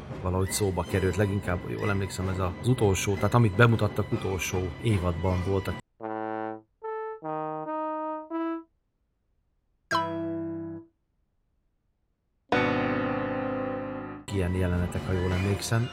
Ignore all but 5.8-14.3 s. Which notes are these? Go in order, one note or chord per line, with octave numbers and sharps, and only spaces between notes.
A2
A4
D#3
D#4
E4
G2 E3 E5 B5 E6 G6
G#1 B2 B3 C4 D4 C#7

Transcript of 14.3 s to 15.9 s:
ilyen jelenetek, ha jól emlékszem.